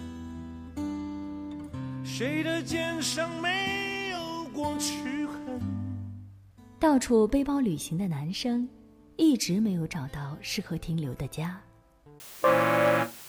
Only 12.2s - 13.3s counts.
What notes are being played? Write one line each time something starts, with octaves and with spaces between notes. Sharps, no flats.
A#2 E3 C#4 C5 D5